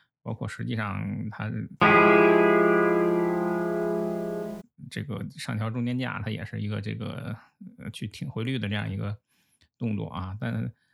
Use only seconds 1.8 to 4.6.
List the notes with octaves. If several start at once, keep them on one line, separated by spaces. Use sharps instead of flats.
F3 G#3 E4 G4 G#4